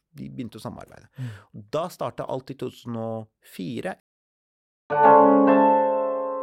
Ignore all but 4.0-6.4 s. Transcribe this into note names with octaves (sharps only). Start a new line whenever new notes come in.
D3 F#5
C#3 G#3 C#4 C5
C5 E5 A5